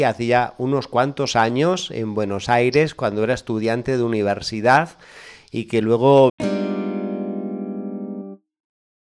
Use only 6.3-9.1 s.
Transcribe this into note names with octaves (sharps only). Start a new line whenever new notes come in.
G3 G#3 B3 D4 D#4 F4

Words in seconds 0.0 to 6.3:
hacía unos cuantos años en Buenos Aires, cuando era estudiante de universidad, y que luego